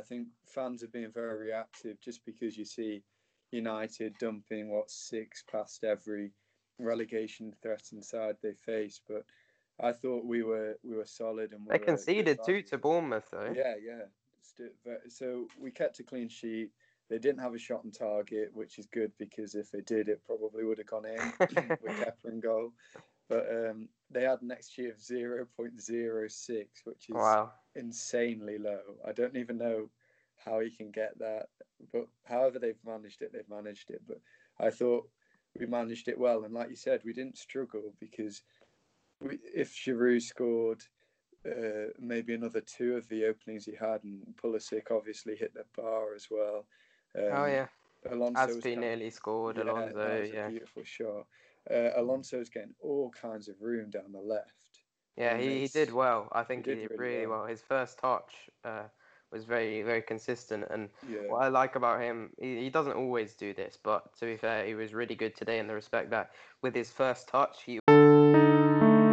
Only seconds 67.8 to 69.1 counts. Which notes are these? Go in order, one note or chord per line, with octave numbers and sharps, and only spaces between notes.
D3 A4
D#4
A3